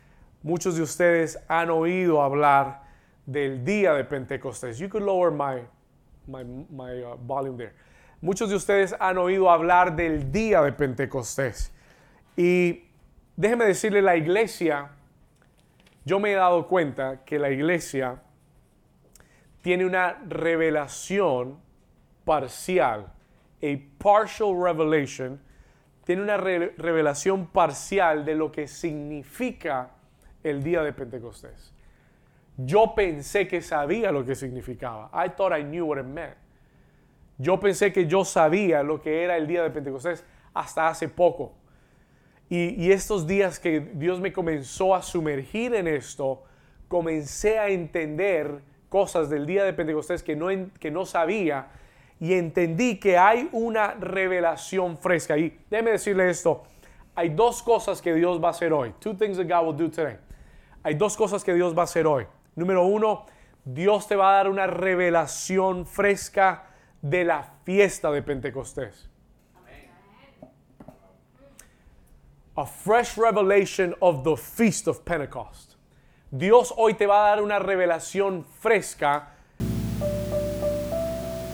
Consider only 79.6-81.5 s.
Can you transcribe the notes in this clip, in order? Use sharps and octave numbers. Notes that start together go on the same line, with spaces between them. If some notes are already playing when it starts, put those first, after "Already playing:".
Already playing: B1 A2 E3
D5
D5
D5
E5
E5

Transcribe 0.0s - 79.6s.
muchos de ustedes han oído hablar del día de Pentecostés. You could lower my, my, uh, volume there. Muchos de ustedes han oído hablar del día de Pentecostés. Y déjeme decirle, la iglesia, yo me he dado cuenta que la iglesia tiene una revelación parcial, a partial revelation, tiene una revelación parcial de lo que significa el día de Pentecostés. Yo pensé que sabía lo que significaba. I thought I knew what it meant. Yo pensé que yo sabía lo que era el día de Pentecostés hasta hace poco. Y, estos días que Dios me comenzó a sumergir en esto, comencé a entender cosas del día de Pentecostés que no, que no sabía y entendí que hay una revelación fresca. Y déjeme decirle esto, hay dos cosas que Dios va a hacer hoy. Two things that God will do today. Hay dos cosas que Dios va a hacer hoy. Número uno, Dios te va a dar una revelación fresca de la fiesta de Pentecostés. A fresh revelation of the feast of Pentecost. Dios hoy te va a dar una revelación fresca